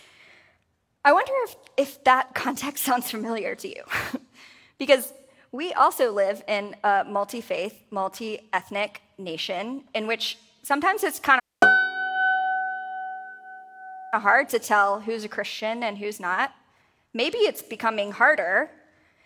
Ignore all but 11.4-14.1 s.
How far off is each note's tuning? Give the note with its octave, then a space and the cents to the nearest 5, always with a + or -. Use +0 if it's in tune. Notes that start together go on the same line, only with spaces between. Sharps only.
F#5 +30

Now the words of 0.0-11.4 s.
I wonder if, if that context sounds familiar to you. because we also live in a multi faith, multi ethnic nation in which sometimes it's kind